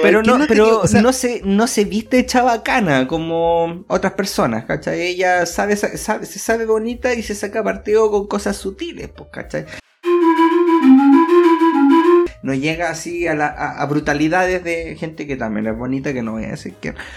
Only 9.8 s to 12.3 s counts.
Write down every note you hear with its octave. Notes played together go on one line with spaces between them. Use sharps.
F4
E4
E4
F4
E4
C4
C#4
E4
F4
E4
E4
C#4
E4
F4